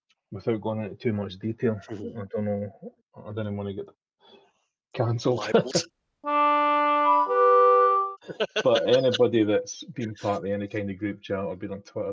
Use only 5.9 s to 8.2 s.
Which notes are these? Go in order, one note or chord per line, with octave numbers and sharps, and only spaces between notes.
D4
B5
G4 B4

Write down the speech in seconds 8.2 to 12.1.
but anybody that's been part of any kind of group chat or been on Twitter